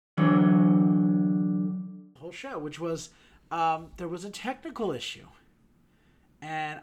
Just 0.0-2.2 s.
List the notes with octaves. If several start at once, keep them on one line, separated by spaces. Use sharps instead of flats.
D3 E3 F#3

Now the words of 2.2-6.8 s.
whole show, which was um, there was a technical issue. And